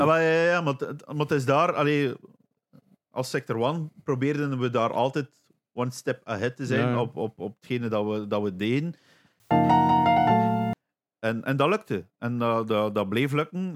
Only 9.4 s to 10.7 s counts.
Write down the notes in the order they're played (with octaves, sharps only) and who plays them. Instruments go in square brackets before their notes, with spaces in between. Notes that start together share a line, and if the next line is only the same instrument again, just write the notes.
[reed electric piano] F#2 C#3 F3 A#3 D#4 [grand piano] F5 A5
[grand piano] F#5 A#5
F#5 A#5
F5
F#5
[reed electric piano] A#2 F#3 A3 [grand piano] F5 A5